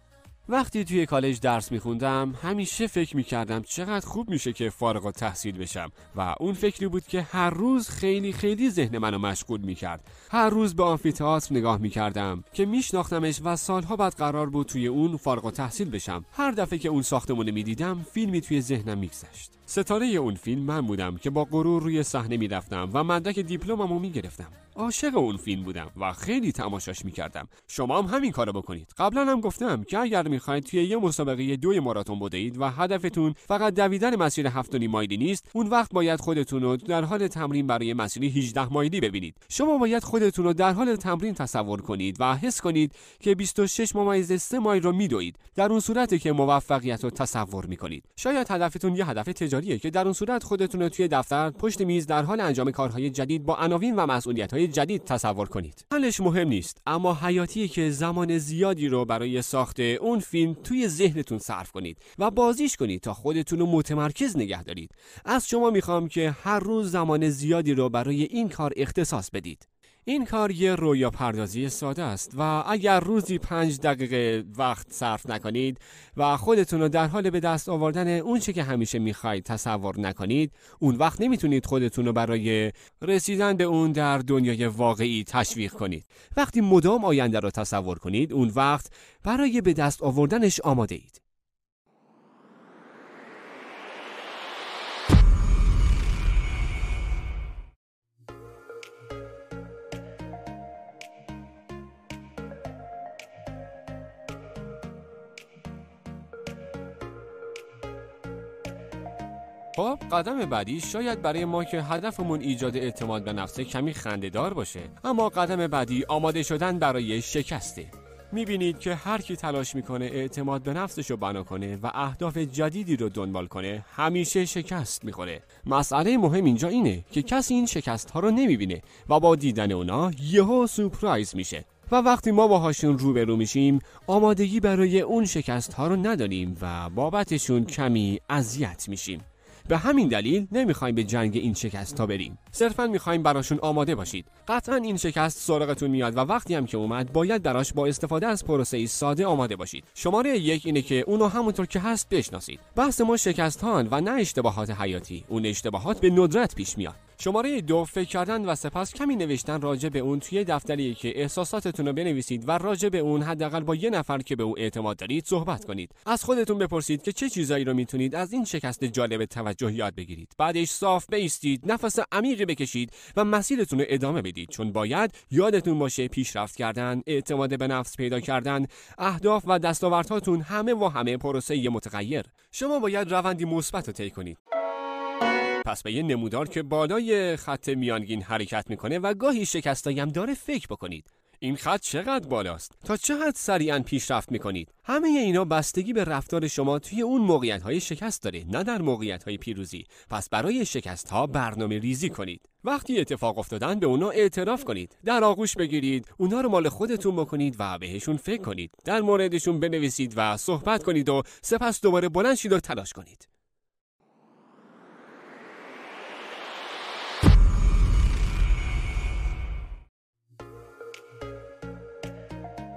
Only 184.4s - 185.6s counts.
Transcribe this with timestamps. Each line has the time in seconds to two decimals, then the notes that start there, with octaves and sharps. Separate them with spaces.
184.52 C#4 A#4 E5
185.21 A#3 B3 F#4